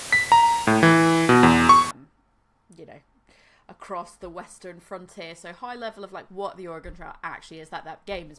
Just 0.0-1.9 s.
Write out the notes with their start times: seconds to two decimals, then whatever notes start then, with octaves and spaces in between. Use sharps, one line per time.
0.12 B6
0.32 A#5
0.67 A2
0.83 E3
1.29 B2
1.43 E2
1.69 C#6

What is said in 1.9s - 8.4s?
Um, you know, across the western frontier. So high level of like what the Oregon Trail actually is that that game is